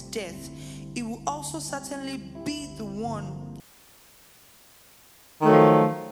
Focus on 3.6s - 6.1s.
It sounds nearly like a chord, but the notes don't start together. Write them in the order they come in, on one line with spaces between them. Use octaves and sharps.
D#3 A3 F#3 F3